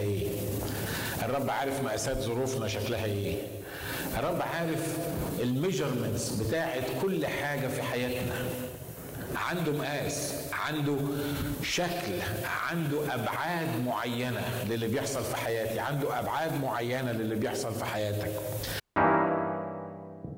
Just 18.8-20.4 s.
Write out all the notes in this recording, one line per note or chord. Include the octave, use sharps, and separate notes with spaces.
G2 E3 A#3 C#4 D#4 E4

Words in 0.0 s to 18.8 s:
إيه؟ الرب عارف مقاسات ظروفنا شكلها إيه؟ الرب عارف ال measurements بتاعت كل حاجة في حياتنا. عنده مقاس عنده شكل عنده أبعاد معينة للي بيحصل في حياتي عنده أبعاد معينة للي بيحصل في حياتك.